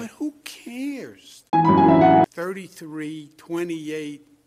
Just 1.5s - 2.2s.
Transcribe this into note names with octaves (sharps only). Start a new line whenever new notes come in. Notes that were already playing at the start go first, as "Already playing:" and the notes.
E3 G#5
B5
F#2
G#5
E3 E5
F#5